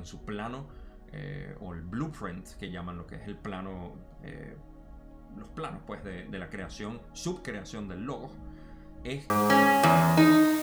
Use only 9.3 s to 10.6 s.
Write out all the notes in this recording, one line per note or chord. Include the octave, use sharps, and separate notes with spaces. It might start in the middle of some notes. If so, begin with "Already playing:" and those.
Already playing: G#2
C#4
E2
D#4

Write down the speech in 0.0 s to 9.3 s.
su plano, eh, o el blueprint, que llaman lo que es el plano, eh, los planos pues de, de, la creación, subcreación del logo, es